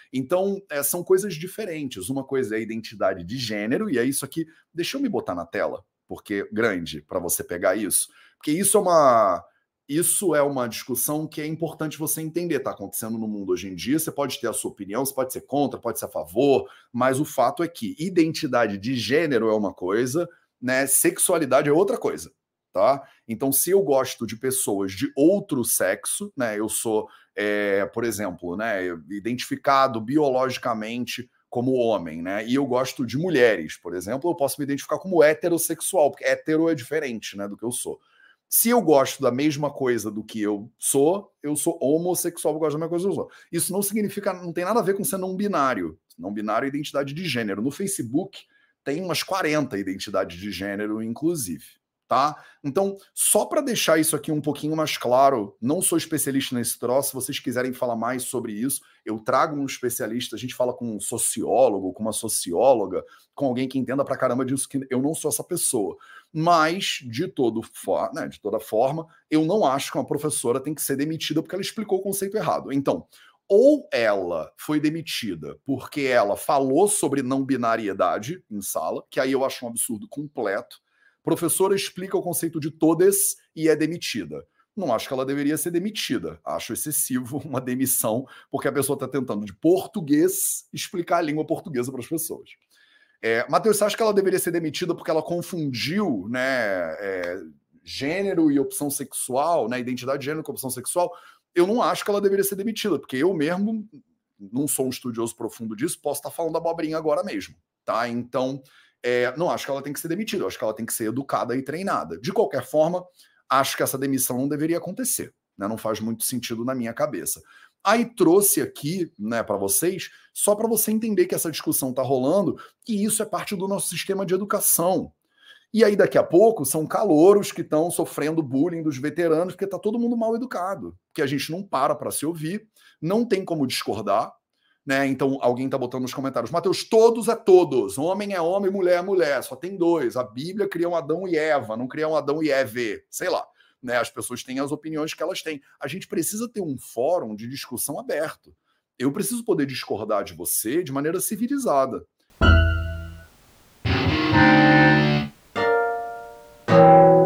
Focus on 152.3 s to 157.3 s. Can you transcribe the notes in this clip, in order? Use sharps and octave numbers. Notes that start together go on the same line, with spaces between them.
G#1 E2 E5 F6 F#6
F#2 C3
D#3 F3
D2 C4 D4 D#4
A#4 D5 F5
B2 E3 F#3 B3 C4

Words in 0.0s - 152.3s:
Então, é, são coisas diferentes. Uma coisa é a identidade de gênero, e é isso aqui. Deixa eu me botar na tela, porque grande, para você pegar isso. Porque isso é uma isso é uma discussão que é importante você entender. Está acontecendo no mundo hoje em dia. Você pode ter a sua opinião, você pode ser contra, pode ser a favor, mas o fato é que identidade de gênero é uma coisa, né? Sexualidade é outra coisa. Tá? Então, se eu gosto de pessoas de outro sexo, né? Eu sou, é, por exemplo, né, identificado biologicamente como homem, né? E eu gosto de mulheres, por exemplo, eu posso me identificar como heterossexual, porque hetero é diferente, né, do que eu sou. Se eu gosto da mesma coisa do que eu sou, eu sou homossexual, eu gosto da mesma coisa que eu sou. Isso não significa, não tem nada a ver com ser não binário. Não binário é identidade de gênero. No Facebook tem umas 40 identidades de gênero, inclusive tá? Então, só para deixar isso aqui um pouquinho mais claro, não sou especialista nesse troço, se vocês quiserem falar mais sobre isso, eu trago um especialista, a gente fala com um sociólogo, com uma socióloga, com alguém que entenda pra caramba disso, que eu não sou essa pessoa. Mas, de, todo, né, de toda forma, eu não acho que uma professora tem que ser demitida porque ela explicou o conceito errado. Então, ou ela foi demitida porque ela falou sobre não binariedade em sala, que aí eu acho um absurdo completo, Professora explica o conceito de todes e é demitida. Não acho que ela deveria ser demitida. Acho excessivo uma demissão, porque a pessoa está tentando, de português, explicar a língua portuguesa para as pessoas. É, Matheus, você acha que ela deveria ser demitida porque ela confundiu né, é, gênero e opção sexual, né, identidade de gênero com opção sexual? Eu não acho que ela deveria ser demitida, porque eu mesmo não sou um estudioso profundo disso, posso estar falando abobrinha agora mesmo. Tá? Então, é, não acho que ela tem que ser demitida, acho que ela tem que ser educada e treinada. De qualquer forma, acho que essa demissão não deveria acontecer. Né? Não faz muito sentido na minha cabeça. Aí trouxe aqui, né, para vocês, só para você entender que essa discussão está rolando e isso é parte do nosso sistema de educação. E aí, daqui a pouco, são calouros que estão sofrendo bullying dos veteranos, porque está todo mundo mal educado, que a gente não para para se ouvir, não tem como discordar. Né? Então, alguém está botando nos comentários, Mateus, todos é todos, homem é homem, mulher é mulher, só tem dois. A Bíblia cria um Adão e Eva, não cria um Adão e Eve, sei lá. Né? As pessoas têm as opiniões que elas têm. A gente precisa ter um fórum de discussão aberto. Eu preciso poder discordar de você de maneira civilizada